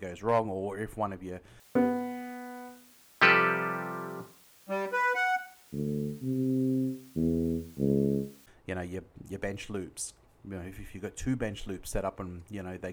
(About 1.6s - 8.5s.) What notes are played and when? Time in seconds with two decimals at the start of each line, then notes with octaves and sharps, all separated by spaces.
1.75 B3
3.21 C3 F3 G3 G4 A4 B4
4.69 G3
4.92 B4
5.15 F#5
5.73 D2
6.22 C3
7.16 E2
7.78 C#2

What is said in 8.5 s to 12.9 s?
you know, your your bench loops. You know, if, if you've got two bench loops set up and you know they